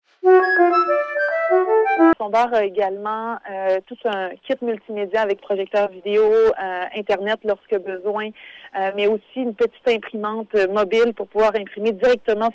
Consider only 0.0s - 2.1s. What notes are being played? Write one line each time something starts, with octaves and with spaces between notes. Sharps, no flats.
F#4
G#6
F4
E6
D5
G6
E5
F#4
A4
G5
E4